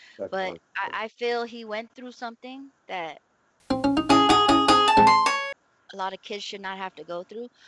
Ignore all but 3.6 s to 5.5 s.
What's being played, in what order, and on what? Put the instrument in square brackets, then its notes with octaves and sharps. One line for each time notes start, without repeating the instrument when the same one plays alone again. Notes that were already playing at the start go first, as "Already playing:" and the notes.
[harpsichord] C4
C#4
D#4
[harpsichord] C#4 E4 [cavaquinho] G#4
[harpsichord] D#4 F#4 [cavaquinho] G#4
[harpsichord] C#4 E4 [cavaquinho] G#4
[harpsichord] C4 D#4 [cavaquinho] G#4
[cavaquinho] A5
[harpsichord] G#3 C4
[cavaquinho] C6
C#5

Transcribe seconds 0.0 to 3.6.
That's but. I, I feel he went through something that